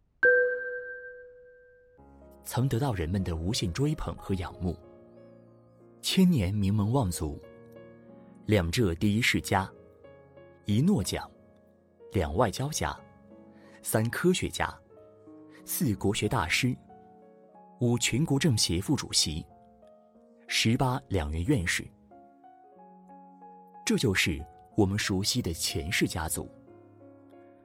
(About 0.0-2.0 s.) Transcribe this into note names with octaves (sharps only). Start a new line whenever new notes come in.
B4 G6